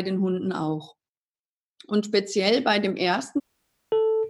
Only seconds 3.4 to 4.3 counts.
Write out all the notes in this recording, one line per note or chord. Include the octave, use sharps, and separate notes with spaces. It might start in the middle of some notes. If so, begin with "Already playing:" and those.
A4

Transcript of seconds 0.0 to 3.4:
den Hunden auch. Und speziell bei dem ersten